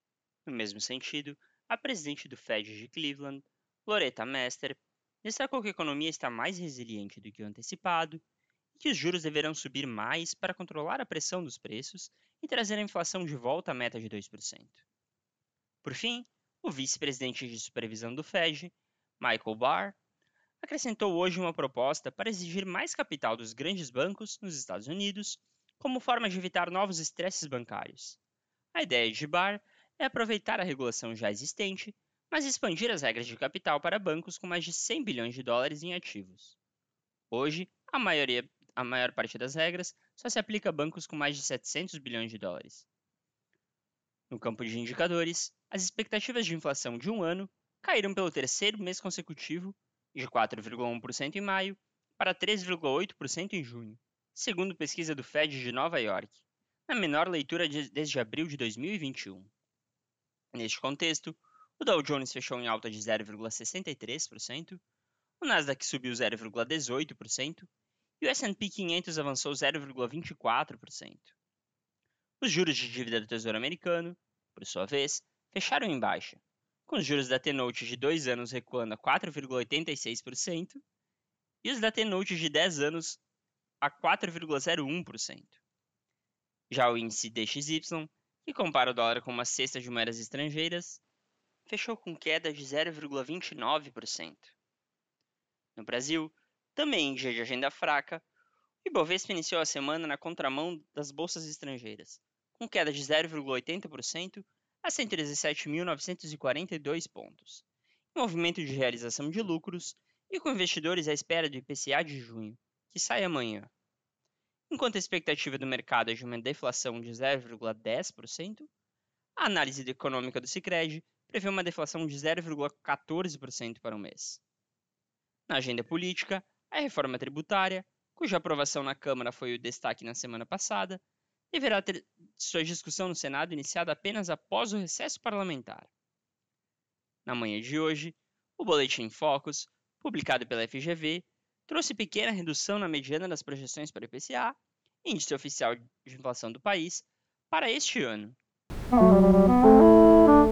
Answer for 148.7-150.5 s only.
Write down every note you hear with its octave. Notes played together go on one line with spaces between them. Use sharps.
B3
F#3 A3
G3
G3
G3
B3
A3 C4
E4
D4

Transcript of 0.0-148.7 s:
No mesmo sentido, a presidente do Fed de Cleveland, Loretta Mester, destacou que a economia está mais resiliente do que o antecipado e que os juros deverão subir mais para controlar a pressão dos preços e trazer a inflação de volta à meta de 2%. Por fim, o vice-presidente de supervisão do Fed, Michael Barr, acrescentou hoje uma proposta para exigir mais capital dos grandes bancos nos Estados Unidos como forma de evitar novos estresses bancários. A ideia de Barr é aproveitar a regulação já existente, mas expandir as regras de capital para bancos com mais de 100 bilhões de dólares em ativos. Hoje, a, maioria, a maior parte das regras só se aplica a bancos com mais de 700 bilhões de dólares. No campo de indicadores, as expectativas de inflação de um ano caíram pelo terceiro mês consecutivo, de 4,1% em maio para 3,8% em junho, segundo pesquisa do Fed de Nova York, na menor leitura desde abril de 2021. Neste contexto, o Dow Jones fechou em alta de 0,63%, o Nasdaq subiu 0,18% e o S&P 500 avançou 0,24%. Os juros de dívida do Tesouro Americano, por sua vez, fecharam em baixa, com os juros da T-Note de 2 anos recuando a 4,86% e os da T-Note de 10 anos a 4,01%. Já o índice DXY que compara o dólar com uma cesta de moedas estrangeiras, fechou com queda de 0,29%. No Brasil, também em dia de agenda fraca, o Ibovespa iniciou a semana na contramão das bolsas estrangeiras, com queda de 0,80% a 117.942 pontos, em movimento de realização de lucros e com investidores à espera do IPCA de junho, que sai amanhã. Enquanto a expectativa do mercado é de uma deflação de 0,10%, a análise econômica do Sicredi prevê uma deflação de 0,14% para o mês. Na agenda política, a reforma tributária, cuja aprovação na Câmara foi o destaque na semana passada, deverá ter sua discussão no Senado iniciada apenas após o recesso parlamentar. Na manhã de hoje, o Boletim Focus, publicado pela FGV, trouxe pequena redução na mediana das projeções para o IPCA, índice oficial de inflação do país, para este ano,